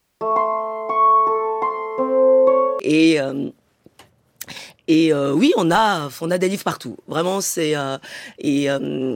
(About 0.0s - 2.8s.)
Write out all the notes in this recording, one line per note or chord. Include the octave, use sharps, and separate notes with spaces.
A3
C6
C#6
A4
C6
C4
C#5